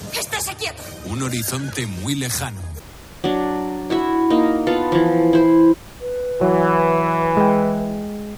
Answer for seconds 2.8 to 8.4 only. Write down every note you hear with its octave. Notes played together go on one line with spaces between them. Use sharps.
F#3 D4
E4 F#4 E5
A#3 D#4
B3 F4 A4 B4
E3 F3
E4 C5
B4
E3 F#3
G#3 G5